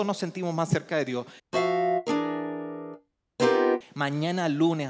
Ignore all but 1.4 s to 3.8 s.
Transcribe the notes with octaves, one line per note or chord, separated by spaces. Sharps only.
F3 F#4 E5 F5
E3 D4 G#4 A#4
B3 C4 D#4 F4 G4 A#4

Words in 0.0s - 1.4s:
nos sentimos más cerca de Dios.